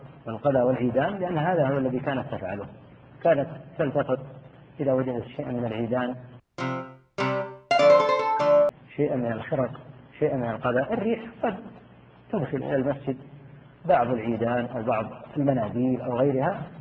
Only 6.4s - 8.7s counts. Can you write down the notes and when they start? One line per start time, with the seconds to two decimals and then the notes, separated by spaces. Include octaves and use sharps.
6.58 C3 F3
7.18 C3 G3
7.71 F5
7.79 D3 F3 A3 D5
7.90 C5
8.00 A4
8.09 C5
8.19 A4
8.39 D3 F3 A3 D5